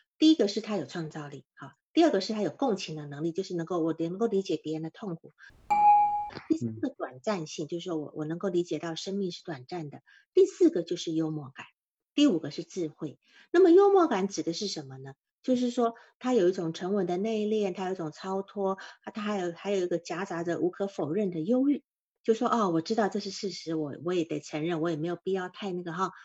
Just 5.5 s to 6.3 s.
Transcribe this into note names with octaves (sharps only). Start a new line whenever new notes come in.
G#5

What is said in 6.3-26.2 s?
第三个短暂性，就是说我我能够理解到生命是短暂的，第四个就是幽默感，第五个是智慧。那么幽默感指的是什么呢？就是说他有一种沉稳的内敛，他有一种超脱，他还有还有一个夹杂着无可否认的忧郁。就说哦，我知道这是事实，我我也得承认，我也没有必要太那个哈。